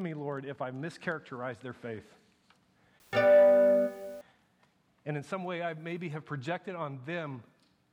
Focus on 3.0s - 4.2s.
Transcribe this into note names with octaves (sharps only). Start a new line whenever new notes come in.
G3 B3 D5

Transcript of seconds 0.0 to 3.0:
me, Lord, if I mischaracterized their faith.